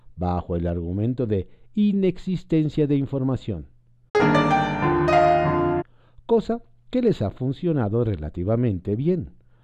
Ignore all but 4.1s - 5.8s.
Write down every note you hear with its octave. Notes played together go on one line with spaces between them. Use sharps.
G#4
G1 G2 D#3 A#3 D4 A#4
D5
G5
D#2 D3 F3
D#5
F5
F2 D3 F3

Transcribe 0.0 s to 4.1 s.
bajo el argumento de inexistencia de información,